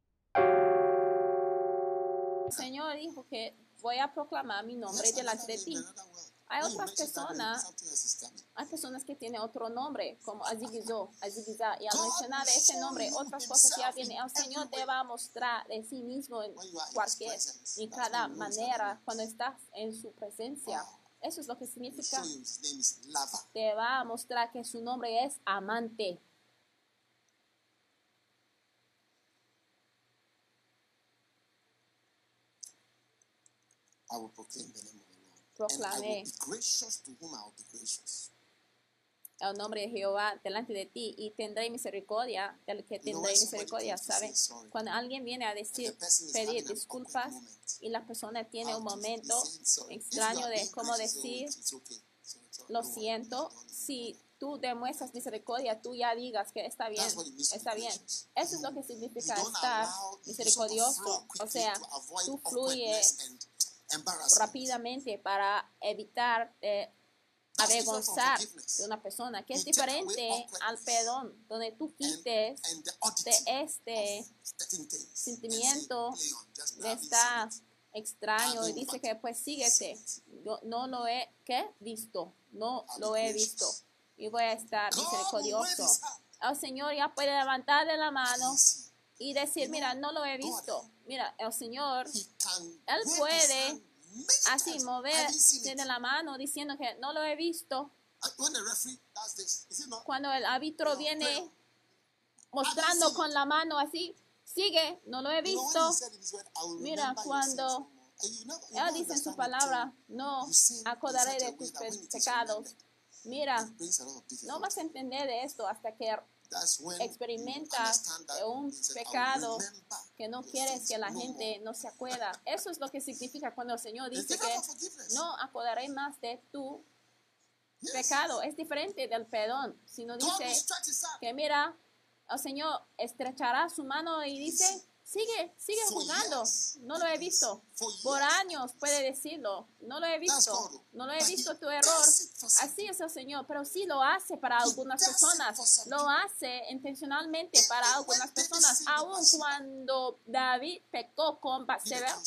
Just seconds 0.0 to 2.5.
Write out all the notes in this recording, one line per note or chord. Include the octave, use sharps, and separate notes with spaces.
F#4 G4 C#5 F5 G5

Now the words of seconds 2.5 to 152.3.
Señor dijo que voy a proclamar mi nombre delante de ti. Hay otras personas, hay personas que tienen otro nombre, como Azigizó, Azigizá, y al mencionar ese nombre, otras cosas que hacen, el Señor te va a mostrar de sí mismo en cualquier y cada manera cuando estás en su presencia. Eso es lo que significa. Te va a mostrar que su nombre es amante proclamé el nombre de Jehová delante de ti y tendré misericordia del que tendré misericordia, comes to say ¿sabe? sorry, Cuando alguien viene a decir, pedir disculpas y la persona tiene un momento extraño de cómo decir, lo siento, si tú demuestras misericordia, tú ya digas que está bien, está bien. Eso es lo que significa estar misericordioso. O sea, tú fluyes. Rápidamente para evitar eh, avergonzar de una persona, que es diferente al perdón, donde tú quites de este sentimiento say, "Play on, just de estar see it." extraño y dice que pues síguete. Yo no lo he ¿qué? visto, no lo he visto y voy a estar misericordioso. El Señor ya puede levantarle la mano. Y decir, mira, no lo he visto. Mira, el Señor Él puede así mover tiene la mano diciendo que no lo he visto. Cuando el árbitro viene mostrando con la mano así, sigue, no lo he visto. Mira, cuando Él dice en su palabra, no acordaré de tus pecados. Mira, no vas a entender de esto hasta que experimentas un pecado que no quieres que la gente no se acuerda. Eso es lo que significa cuando el Señor dice que no acordaré más de tu pecado. Es diferente del perdón. Sino dice que mira, el Señor estrechará su mano y dice, sigue, sigue jugando. No lo he visto. Por años puede decirlo. No lo he visto. No lo he visto tu error. Así es el Señor, pero sí lo hace para algunas personas. Lo hace intencionalmente para algunas personas. Aun cuando David pecó con.